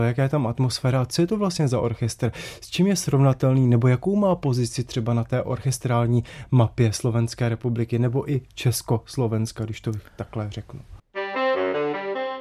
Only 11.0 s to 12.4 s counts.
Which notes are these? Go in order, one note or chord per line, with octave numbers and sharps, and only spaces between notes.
G3
C4
F#2
D3
G3
C4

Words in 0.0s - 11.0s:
Jaká je tam atmosféra? Co je to vlastně za orchestr? S čím je srovnatelný? Nebo jakou má pozici třeba na té orchestrální mapě Slovenska? Slovenské republiky nebo i Československa, když to takhle řeknu?